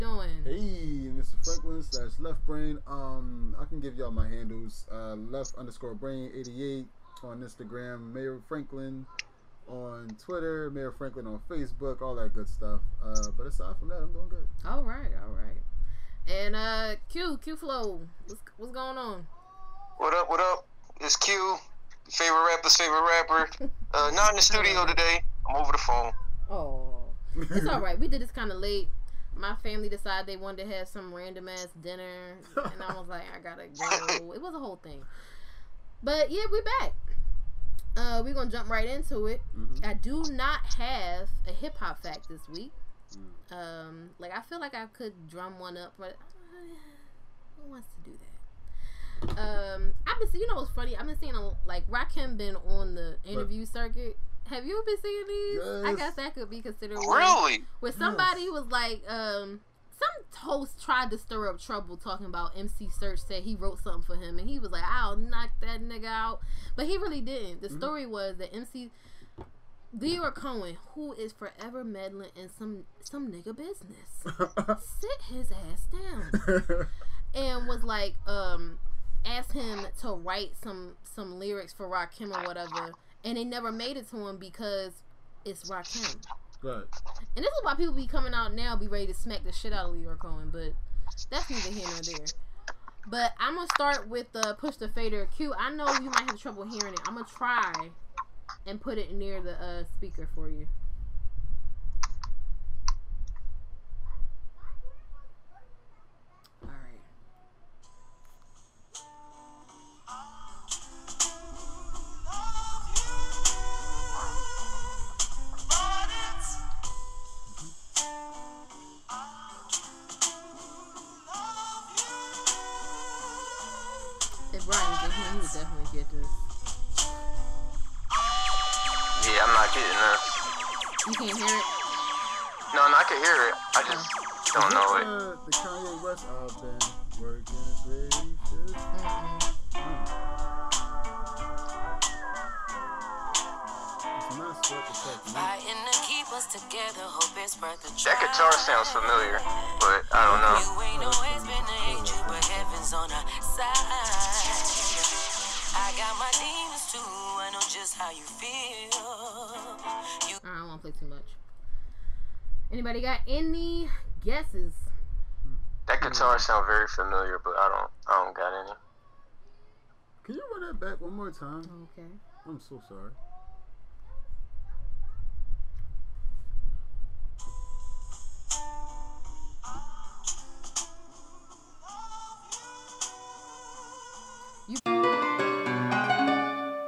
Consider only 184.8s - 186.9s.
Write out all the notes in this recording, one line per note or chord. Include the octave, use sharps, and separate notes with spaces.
A#3 F4
B4
D4
C5
G3 C#5
B2
G#3 G5
G5
F#5
C#4
D5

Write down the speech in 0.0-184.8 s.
doing? Hey, Mr. Franklin slash Left Brain. Um, I can give y'all my handles. Uh, left underscore Brain eighty eight on Instagram. Mayor Franklin on Twitter. Mayor Franklin on Facebook. All that good stuff. Uh, but aside from that, I'm doing good. All right, all right. And uh, Q, Q Flow, what's what's going on? what up? What up? It's Q, favorite rapper's favorite rapper. Uh, not in the studio today. I'm over the phone. Oh, it's all right. We did this kind of late. My family decided they wanted to have some random ass dinner, and I was like, I gotta go. It was a whole thing. But yeah, we back. Uh, we're gonna jump right into it. Mhm. I do not have a hip hop fact this week. Um, like I feel like I could drum one up, but uh, who wants to do that? Um, I've been, see- you know, what's funny? I've been seeing a, like Rakim been on the interview circuit. Have you been seeing these? I guess that could be considered one. Really? Where somebody was like, um, some host tried to stir up trouble talking about MC Serch said he wrote something for him and he was like, I'll knock that nigga out. But he really didn't. The story was that MC Lyor Cohen, who is forever meddling in some some nigga business, sit his ass down and was like, um, asked him to write some some lyrics for Rakim or whatever, and they never made it to him because it's Rakim. Right. And this is why people be coming out now, be ready to smack the shit out of Lyor Cohen, but that's neither here nor there. But I'm gonna start with the push the fader. Q, I know you might have trouble hearing it. I'm gonna try and put it near the uh, speaker for you. Would definitely get this. Yeah, I'm not getting that. You can't hear it. No, no, I can hear it. I just don't know it. Uh, the Kanye West. I've been working. Fighting to keep us together, hope it's worth the That guitar sounds familiar, but I don't know. You ain't always been an angel, but heaven's on our side. I got my demons too, I know just how you feel. You I don't want to play too much. Anybody got any guesses? That guitar sounds very familiar, but I don't. I don't got any. Can you run that back one more time? Okay. I'm so sorry. You